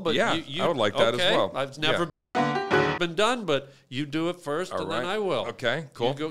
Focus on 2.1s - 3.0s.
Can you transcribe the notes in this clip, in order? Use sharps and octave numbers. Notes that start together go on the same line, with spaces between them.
D3 A#3 B3
G4
A1 D#2 D3 F#3 G#4 F#6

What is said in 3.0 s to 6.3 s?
been done, but you do it first, and then. I will. Okay, cool. You go.